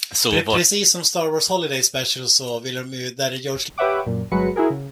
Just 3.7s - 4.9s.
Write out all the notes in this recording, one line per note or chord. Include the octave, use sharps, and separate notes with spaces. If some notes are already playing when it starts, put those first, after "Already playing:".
G4 B4 C#5 E5 F#5 D6
F#2 A#2
G1 F#3 G#3 F#4 B4 C#7
E4 F#4 G#4 A#4
C#3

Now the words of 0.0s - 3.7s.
Så Pre- var, Precis som Star Wars Holiday Special så ville de ju, där George